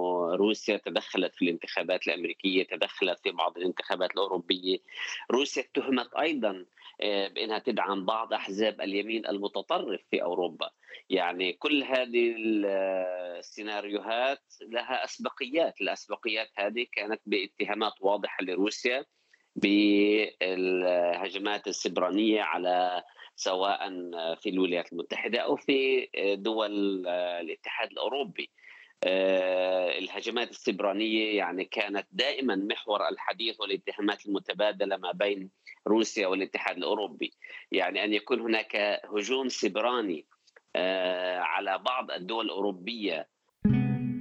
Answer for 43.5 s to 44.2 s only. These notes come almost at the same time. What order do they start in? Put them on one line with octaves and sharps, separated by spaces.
G#3 C3 B3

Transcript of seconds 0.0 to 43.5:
روسيا تدخلت في الانتخابات الأمريكية، تدخلت في بعض الانتخابات الأوروبية. روسيا اتهمت أيضا آه، بإنها تدعم بعض أحزاب اليمين المتطرف في أوروبا. يعني كل هذه السيناريوهات لها أسبقيات، الأسبقيات هذه كانت باتهامات واضحة لروسيا بالهجمات السبرانية على سواء في الولايات المتحدة أو في دول الاتحاد الأوروبي. آه، الهجمات السبرانية يعني كانت دائما محور الحديث والاتهامات المتبادلة ما بين روسيا والاتحاد الأوروبي، يعني أن يكون هناك هجوم سبراني آه، على بعض الدول الأوروبية